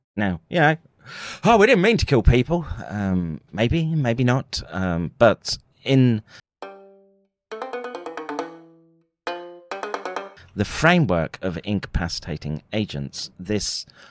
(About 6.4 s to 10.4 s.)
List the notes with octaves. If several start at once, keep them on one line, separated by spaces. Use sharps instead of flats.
G3
A3
C4
B3
B3
F3
E3
D#3
D3
E3
F3
G3
G#3
G3
F#3
G3